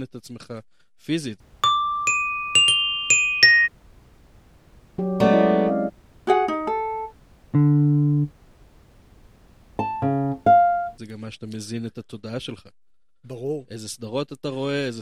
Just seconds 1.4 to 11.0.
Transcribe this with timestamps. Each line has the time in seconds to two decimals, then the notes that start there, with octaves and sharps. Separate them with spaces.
1.64 D6
2.07 D#7
2.55 F7
2.68 G7
3.10 D#7
3.43 A#6
4.98 F#3 G4
5.20 F#3 G#3 A3 B3 C#4 D5
5.33 E4 D5 D#5
5.67 C4 F5
6.27 F#4 G#4 F#5
6.48 D#4
6.67 A4
7.55 D3
9.79 A5
10.02 C#3
10.46 F5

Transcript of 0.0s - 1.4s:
את עצמך פיזית,